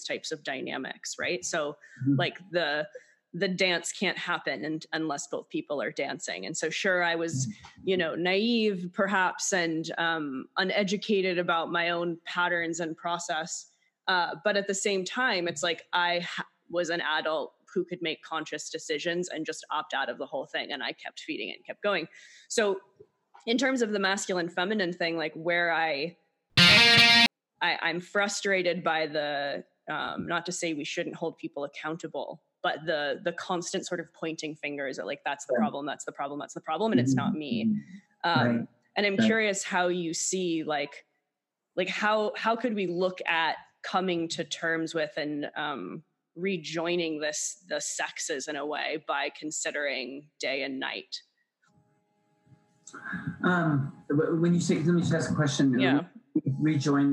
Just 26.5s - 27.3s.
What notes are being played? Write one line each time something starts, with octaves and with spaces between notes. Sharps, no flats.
F3
G#3
A#3
A#3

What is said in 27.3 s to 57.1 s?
I I'm frustrated by the um, not to say we shouldn't hold people accountable but the the constant sort of pointing fingers at like that's the problem that's the problem that's the problem and it's not me mm-hmm. um, right. and i'm right. curious how you see like like how how could we look at coming to terms with and um, rejoining this the sexes in a way by considering day and night um when you say let me just ask a question yeah rejoin